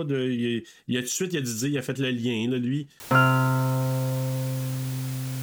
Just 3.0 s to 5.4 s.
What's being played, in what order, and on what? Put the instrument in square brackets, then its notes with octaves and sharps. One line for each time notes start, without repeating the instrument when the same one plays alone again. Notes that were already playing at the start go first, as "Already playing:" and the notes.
[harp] C3 F6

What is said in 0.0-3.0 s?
de. Il, il a tout de suite, il a dit, il a fait le lien, là, lui.